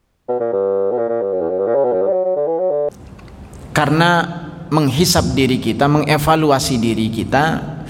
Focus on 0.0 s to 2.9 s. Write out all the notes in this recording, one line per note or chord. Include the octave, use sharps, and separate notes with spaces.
B2
A#2
G2
B2
A#2
A#2
G2
F#2
E2
F#2
G2
A#2
C#3
B2
F#2
G2
G3
F#3
F#3
D3
E3
F#3
D3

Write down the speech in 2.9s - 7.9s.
Karena menghisap diri kita, mengevaluasi diri kita